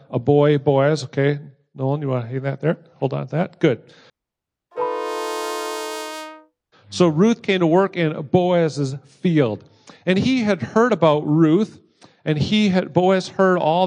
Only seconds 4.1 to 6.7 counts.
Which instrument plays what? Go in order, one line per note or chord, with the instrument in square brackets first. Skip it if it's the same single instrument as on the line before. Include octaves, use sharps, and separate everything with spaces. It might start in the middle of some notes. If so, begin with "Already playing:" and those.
[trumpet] D#4 [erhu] F4 [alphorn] A4 [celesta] B4 A5 B5